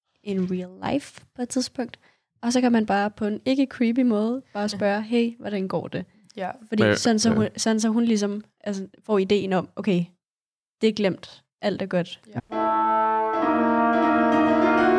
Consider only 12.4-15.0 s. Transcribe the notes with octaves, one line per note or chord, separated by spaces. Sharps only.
A3 E4
E4
A#3 D#4
E4
A#3 D#4
A#3 D#4
E4
F4
F#4